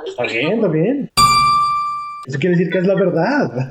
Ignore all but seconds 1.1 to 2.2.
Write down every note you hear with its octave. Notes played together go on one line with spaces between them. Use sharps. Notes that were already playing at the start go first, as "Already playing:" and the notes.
D6